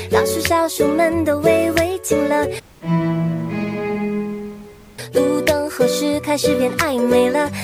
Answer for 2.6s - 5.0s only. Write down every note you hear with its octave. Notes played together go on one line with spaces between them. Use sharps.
A#2 E3 E4
G#3 G#4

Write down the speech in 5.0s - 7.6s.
路灯何时开始变暧昧了？